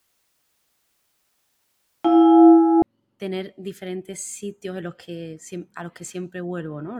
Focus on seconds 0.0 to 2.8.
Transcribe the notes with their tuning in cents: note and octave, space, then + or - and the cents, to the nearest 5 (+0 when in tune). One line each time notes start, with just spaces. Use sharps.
E4 +0 F5 +20 G#5 +0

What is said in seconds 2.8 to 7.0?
tener diferentes sitios en los que, a los que siempre vuelvo, ¿no?